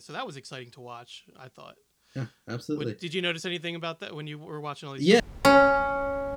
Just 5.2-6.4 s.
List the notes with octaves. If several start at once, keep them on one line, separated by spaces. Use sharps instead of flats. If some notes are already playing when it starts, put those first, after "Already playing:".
C#4